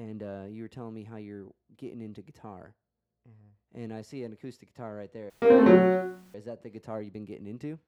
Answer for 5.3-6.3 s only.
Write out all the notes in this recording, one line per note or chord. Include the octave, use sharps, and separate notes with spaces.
A#3
C4
A3
F#3